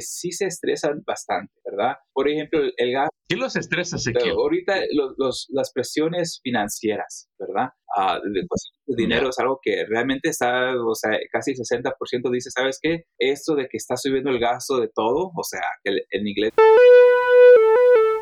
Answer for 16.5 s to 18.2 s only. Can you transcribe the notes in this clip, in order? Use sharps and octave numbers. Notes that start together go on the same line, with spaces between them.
A4
B4
A4
B4
A4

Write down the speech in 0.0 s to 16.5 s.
sí se estresan bastante, ¿verdad? Por ejemplo, el, gas. ¿Qué los estresa, Ahorita los, las presiones financieras, ¿verdad? Ah, pues, el dinero es algo que realmente está, o sea, casi el 60% dice, ¿sabes qué? Esto de que está subiendo el gasto de todo, o sea, que en inglés